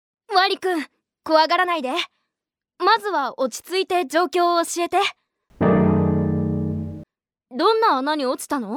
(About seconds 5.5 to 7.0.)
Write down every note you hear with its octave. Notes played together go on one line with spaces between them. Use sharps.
F#2 D#3 A3 D#4 G#4 D5